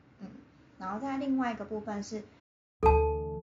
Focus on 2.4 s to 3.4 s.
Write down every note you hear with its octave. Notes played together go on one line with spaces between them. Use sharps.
D2 E3 A4 A5